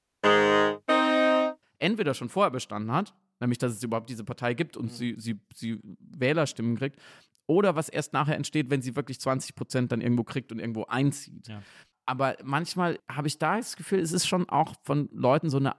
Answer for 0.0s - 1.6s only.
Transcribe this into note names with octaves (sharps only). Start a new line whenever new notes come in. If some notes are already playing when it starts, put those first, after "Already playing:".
G#2 D#3 G#3
C4 D#4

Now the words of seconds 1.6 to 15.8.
entweder schon vorher bestanden hat, nämlich dass es überhaupt diese Partei gibt und mhm. sie, sie, sie Wählerstimmen kriegt, oder was erst nachher entsteht, wenn sie wirklich 20 Prozent dann irgendwo kriegt und irgendwo einzieht. Ja. Aber manchmal habe ich da das Gefühl, es ist schon auch von Leuten so eine